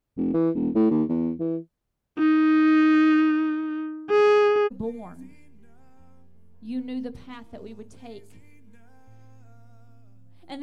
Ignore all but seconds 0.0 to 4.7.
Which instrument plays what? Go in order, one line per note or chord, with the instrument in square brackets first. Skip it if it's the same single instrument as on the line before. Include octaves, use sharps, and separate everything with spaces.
[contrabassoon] F1
E3
E1
A2
D#2
E2
E3
[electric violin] D#4
G#4